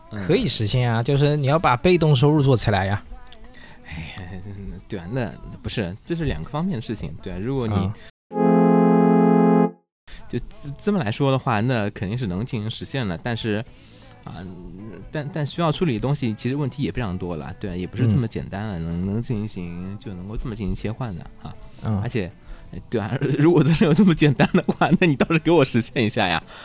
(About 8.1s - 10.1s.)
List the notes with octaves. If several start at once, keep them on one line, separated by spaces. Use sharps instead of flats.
F3 A3 C4 G#4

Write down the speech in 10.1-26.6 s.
就这么来说的话，那肯定是能进行实现的。但是啊，但但需要处理的东西，其实问题也非常多了。对啊，也不是这么简单了，能能进行就能够这么进行切换的啊。嗯，而且。对啊，如果真的有这么简单的话，那你倒是给我实现一下呀！